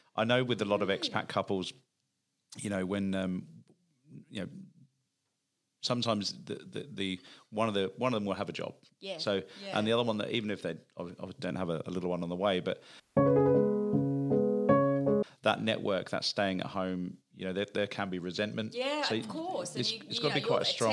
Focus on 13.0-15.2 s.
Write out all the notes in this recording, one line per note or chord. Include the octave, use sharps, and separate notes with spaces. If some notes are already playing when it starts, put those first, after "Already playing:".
C#3 C#5
B4
G#4
B4
G#3 B3
C#3
G#3 B3
C#3 C#5
G#3 C#5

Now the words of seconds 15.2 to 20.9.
that network, that staying at home, you know, there, there can be resentment. Yeah, So of course. It's, and you, it's you got know, to be quite strong.